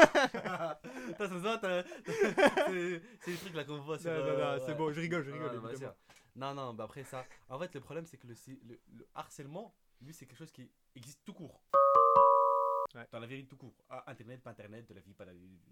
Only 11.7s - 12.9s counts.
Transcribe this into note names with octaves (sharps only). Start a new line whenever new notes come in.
C#5 C#6 D#6
A#4 C6 D6
C#5 B5 C#6